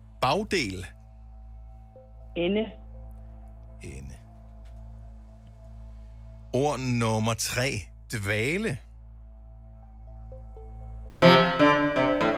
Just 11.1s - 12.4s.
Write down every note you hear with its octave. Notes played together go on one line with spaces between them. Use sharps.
C3 F3
D3
C3
A2